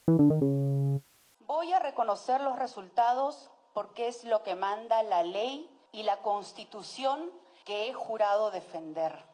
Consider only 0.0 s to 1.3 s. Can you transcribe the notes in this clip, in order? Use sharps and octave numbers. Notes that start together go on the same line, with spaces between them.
E3
D3
D#3
C#3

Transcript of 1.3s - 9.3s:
Voy a reconocer los resultados porque es lo que manda la ley y la constitución que he jurado defender.